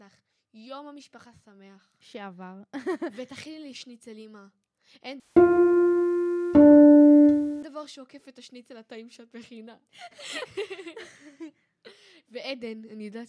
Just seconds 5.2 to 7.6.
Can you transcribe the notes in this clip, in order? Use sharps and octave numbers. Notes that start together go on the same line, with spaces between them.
F4
D4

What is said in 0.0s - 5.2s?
לך יום המשפחה שמח. שעבר. ותכיני לי שניצל אימא. אין